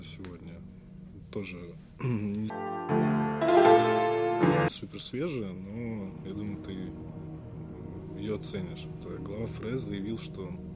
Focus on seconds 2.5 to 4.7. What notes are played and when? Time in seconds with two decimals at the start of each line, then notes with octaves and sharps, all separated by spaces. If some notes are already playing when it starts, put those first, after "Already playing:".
Already playing: G2 F3 A3 G4
2.89 D2 D3 F3 A3
3.41 E4
3.48 F4
3.57 G4
3.65 A#2 A3 F4 A4
4.41 E2 D3 F3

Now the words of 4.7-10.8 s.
супер свежая, но я думаю, ты ее оценишь. Это глава ФРС заявил, что